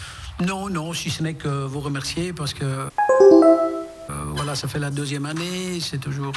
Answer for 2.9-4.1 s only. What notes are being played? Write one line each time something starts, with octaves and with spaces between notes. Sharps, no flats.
G#5
C5
G4
E4
E5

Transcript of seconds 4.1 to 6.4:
voilà, ça fait la deuxième année, c'est toujours.